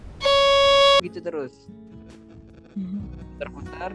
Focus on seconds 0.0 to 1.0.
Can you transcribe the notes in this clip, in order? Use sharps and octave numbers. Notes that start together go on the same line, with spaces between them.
C#5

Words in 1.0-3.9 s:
gitu terus. Hmm. terputar